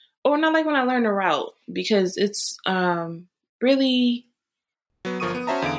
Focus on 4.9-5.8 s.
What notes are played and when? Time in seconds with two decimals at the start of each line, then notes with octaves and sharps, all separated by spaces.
5.05 F#3 B3
5.20 G1 F3 A#4 C#6 D#6 D#7
5.35 B3
5.47 C#4 F#4 C5 E5 A5 A#5
5.62 E2 D3 E4 F5 D7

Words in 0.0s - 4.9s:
or not like when I learn the route because it's um, really